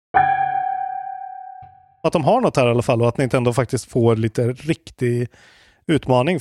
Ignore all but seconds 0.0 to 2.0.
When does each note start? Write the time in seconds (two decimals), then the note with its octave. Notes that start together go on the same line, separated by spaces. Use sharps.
0.14 F#5 G5 G#6